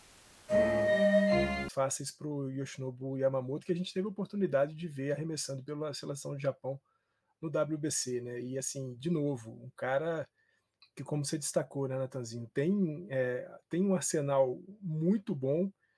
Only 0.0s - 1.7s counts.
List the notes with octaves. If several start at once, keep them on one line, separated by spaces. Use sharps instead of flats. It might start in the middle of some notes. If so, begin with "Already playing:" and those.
C#2 A2 D#5
G3 A#6
C#2 F4 C7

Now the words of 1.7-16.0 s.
fáceis para o Yoshinobu Yamamoto, que a gente teve a oportunidade de ver arremessando pela seleção do Japão no WBC, né? E assim, de novo, um cara que, como você destacou, né, Natanzinho, tem, é, tem um arsenal muito bom